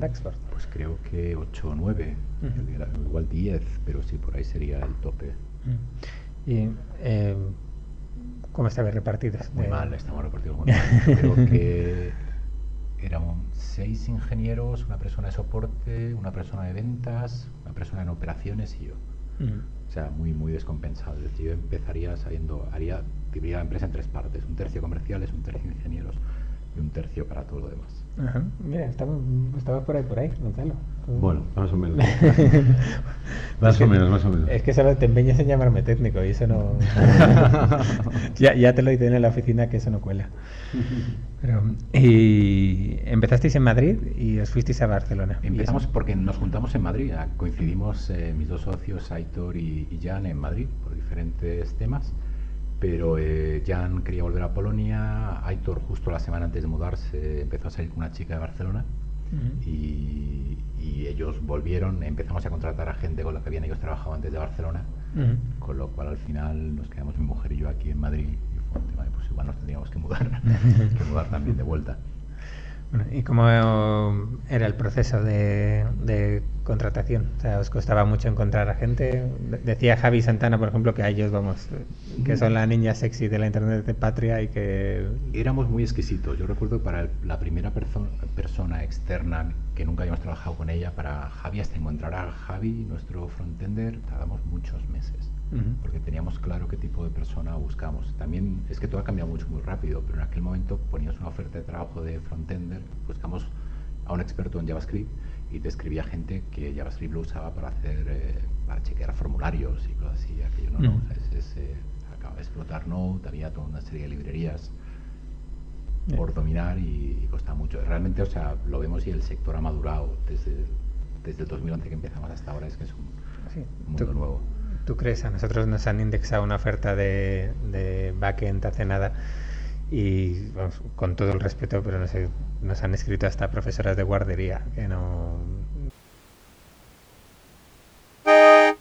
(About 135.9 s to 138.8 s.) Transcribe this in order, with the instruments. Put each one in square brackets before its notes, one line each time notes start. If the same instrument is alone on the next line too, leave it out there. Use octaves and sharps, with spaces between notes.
[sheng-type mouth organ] D#4 G#4 G5 [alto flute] D#5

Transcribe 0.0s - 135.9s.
Pues creo que 8 o 9, igual 10, pero sí, por ahí sería el tope. ¿Y eh, cómo estabais repartidos? Muy mal, estamos repartidos muy mal. creo que éramos seis ingenieros, una persona de soporte, una persona de ventas, una persona en operaciones y yo. O sea, muy, muy descompensado. Es decir, yo empezaría sabiendo, haría, dividiría la empresa en tres partes, un tercio comerciales, un tercio ingenieros y un tercio para todo lo demás. Ajá. Mira, estamos, por ahí, por ahí, Gonzalo. Bueno, más o menos. más o menos, más o menos. Es que solo te empeñas en llamarme técnico y eso no... ya, ya te lo hice en la oficina que eso no cuela. Pero, y empezasteis en Madrid y os fuisteis a Barcelona. Empezamos porque nos juntamos en Madrid. Coincidimos eh, mis dos socios, Aitor y, y Jan, en Madrid por diferentes temas pero eh, Jan quería volver a Polonia, Aitor justo la semana antes de mudarse empezó a salir con una chica de Barcelona y, ellos volvieron, empezamos a contratar a gente con la que habían ellos trabajado antes de Barcelona, con lo cual al final nos quedamos mi mujer y yo aquí en Madrid y fue un tema de pues igual nos tendríamos que mudar, que mudar también de vuelta. ¿Y cómo era el proceso de, contratación? O sea, ¿os costaba mucho encontrar a gente? Decía Javi Santana, por ejemplo, que a ellos, vamos, que son la niña sexy de la Internet de Patria y que... Éramos muy exquisitos. Yo recuerdo que para la primera persona externa que nunca habíamos trabajado con ella, para Javi hasta encontrar a Javi, nuestro frontender, tardamos muchos meses porque teníamos claro qué tipo de persona buscamos. También es que todo ha cambiado mucho, muy rápido, pero en aquel momento ponías una oferta de trabajo de frontender, buscamos a un experto en JavaScript y te escribía gente que JavaScript lo usaba para hacer, eh, para chequear formularios y cosas así. Aquello no, no, es, eh, acaba de explotar Node, había toda una serie de librerías por dominar y, costaba mucho. Realmente, o sea, lo vemos y el sector ha madurado desde, desde el 2011 que empezamos hasta ahora, es que es un mundo nuevo. ¿Tú crees? A nosotros nos han indexado una oferta de, de backend hace nada y con todo el respeto, pero no sé, nos han escrito hasta profesoras de guardería que no